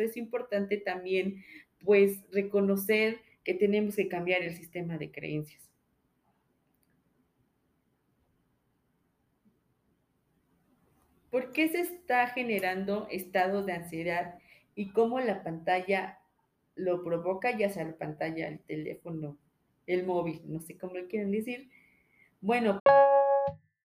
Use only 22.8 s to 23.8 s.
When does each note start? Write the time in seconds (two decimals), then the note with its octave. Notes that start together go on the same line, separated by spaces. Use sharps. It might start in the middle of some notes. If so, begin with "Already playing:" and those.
22.86 C#5 G#5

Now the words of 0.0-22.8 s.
es importante también, pues, reconocer que tenemos que cambiar el sistema de creencias. ¿Por qué se está generando estados de ansiedad y cómo la pantalla lo provoca, ya sea la pantalla, el teléfono, el móvil, no sé cómo lo quieren decir? Bueno,